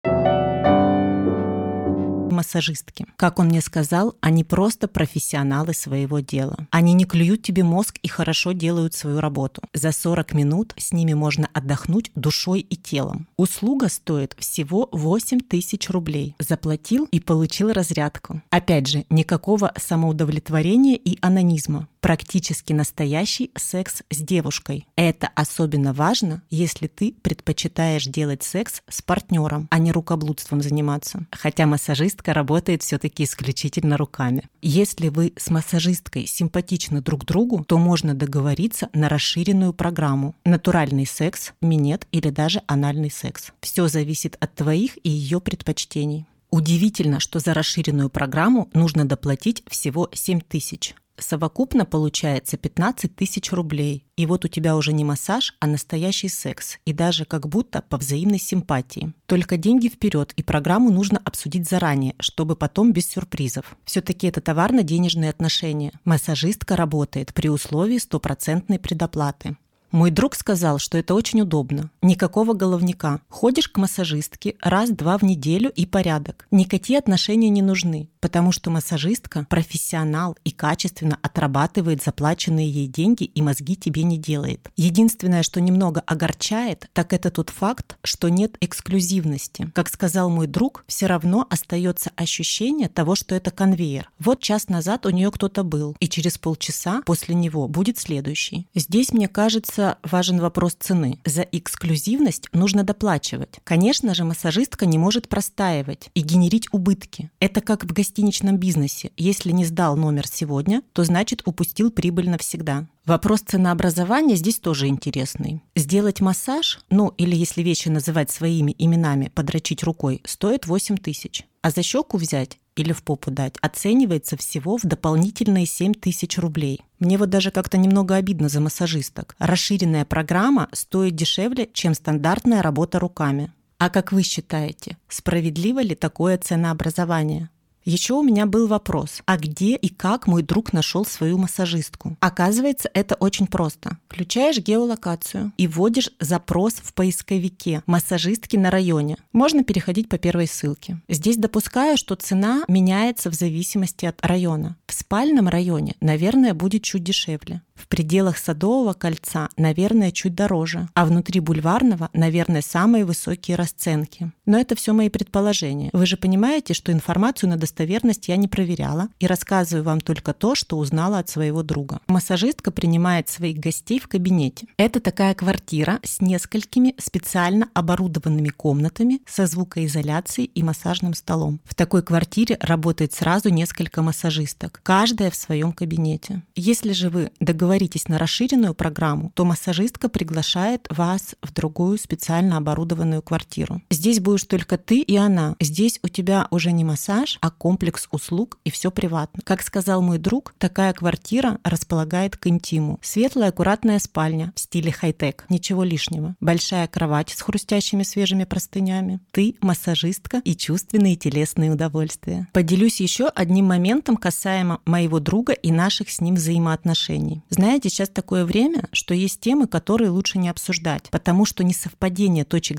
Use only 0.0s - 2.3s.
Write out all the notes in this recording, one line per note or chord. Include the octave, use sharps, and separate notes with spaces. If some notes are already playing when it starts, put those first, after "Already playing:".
E2 C3 F#3 E5
D5 F#5
G2 D3 G3 C4 D5 F#5
G2 F#3 A3 C4
G2 D3 F#3 C4